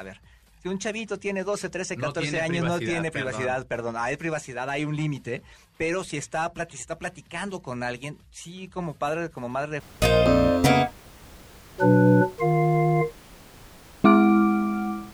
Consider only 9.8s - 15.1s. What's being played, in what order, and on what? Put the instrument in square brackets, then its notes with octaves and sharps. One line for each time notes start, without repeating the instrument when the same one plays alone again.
[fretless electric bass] A#1 [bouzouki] D#4 F4 C5 [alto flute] A#4
[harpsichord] F2 [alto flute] D5
[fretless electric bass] C#3 B3 [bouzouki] A#3 D#4 E4 [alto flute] F#5
[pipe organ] B2 F#3 D4 B4
D#3 F4 F5
[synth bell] G#3 E4 F#5 D6 F6 D7